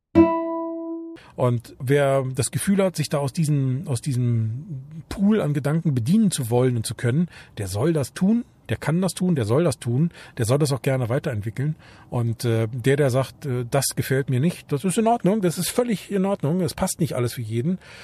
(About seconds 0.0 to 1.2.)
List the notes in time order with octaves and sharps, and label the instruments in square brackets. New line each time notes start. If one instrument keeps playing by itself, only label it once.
[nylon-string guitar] E4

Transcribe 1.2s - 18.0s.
Und wer das Gefühl hat, sich da aus diesem aus diesem Pool an Gedanken bedienen zu wollen und zu können, der soll das tun der kann das tun, der soll das tun, der soll das auch gerne weiterentwickeln. Und äh, der, der sagt, äh, das gefällt mir nicht, das ist in Ordnung, das ist völlig in Ordnung, es passt nicht alles für jeden.